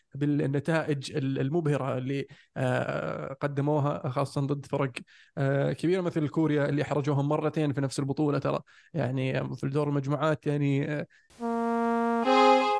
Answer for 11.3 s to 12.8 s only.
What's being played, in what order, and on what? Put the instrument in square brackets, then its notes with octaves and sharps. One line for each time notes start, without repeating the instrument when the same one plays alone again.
[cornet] A#3
[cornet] C4 [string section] G#4 C5